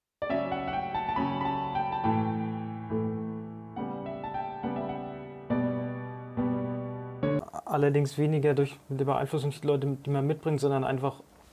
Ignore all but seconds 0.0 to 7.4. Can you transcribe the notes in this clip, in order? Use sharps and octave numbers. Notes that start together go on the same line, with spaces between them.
D5
C#3 F#3 C#4 E5
F#5
F#5
G5
A5
A5
C#3 F#3 C#4 B5
B5
A5
G5
A5
A2 E3 A3 G5
A2 E3 A3
C#3 G3 B3 F#5
E5
A5
G5
C#3 G3 B3 F#5
E5
F#5
B2 G3 B3 D5
B2 G3 B3
D3 C#5